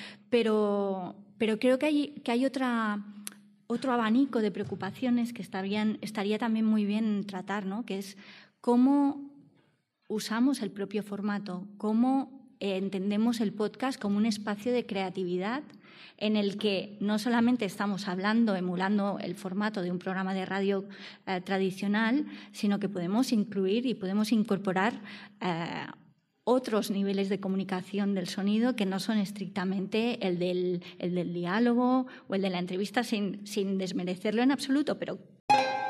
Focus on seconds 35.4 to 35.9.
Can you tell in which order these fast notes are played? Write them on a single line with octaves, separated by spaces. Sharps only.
G#5 C5 G5